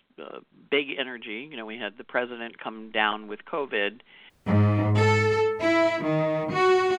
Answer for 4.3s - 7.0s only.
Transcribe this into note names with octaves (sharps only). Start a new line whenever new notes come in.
G#2
A4
E4
D#3
F#4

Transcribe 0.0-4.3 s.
uh, big energy. You know, we had the president come down with COVID,